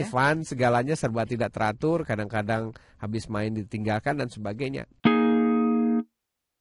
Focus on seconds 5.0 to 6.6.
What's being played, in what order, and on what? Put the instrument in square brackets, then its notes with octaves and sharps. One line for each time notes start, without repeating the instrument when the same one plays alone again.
[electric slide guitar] A#3 D#4 G#4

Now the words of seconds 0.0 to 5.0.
Fun, segalanya serba tidak teratur, kadang-kadang habis main ditinggalkan dan sebagainya.